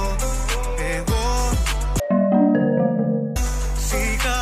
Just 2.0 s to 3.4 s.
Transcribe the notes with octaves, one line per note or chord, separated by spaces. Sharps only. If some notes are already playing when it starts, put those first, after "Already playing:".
Already playing: D5
G3
A#3 D4
D3 C5
F3 A3
D3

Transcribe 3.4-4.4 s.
Σ' είχα